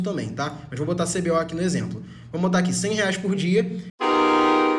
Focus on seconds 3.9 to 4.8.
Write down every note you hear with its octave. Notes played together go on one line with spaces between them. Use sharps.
B3 D#4 F4 G4 G#4 A#4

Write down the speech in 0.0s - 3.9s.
também, tá? Mas vou botar CBO aqui no exemplo. Vamos botar aqui 100 reais por dia.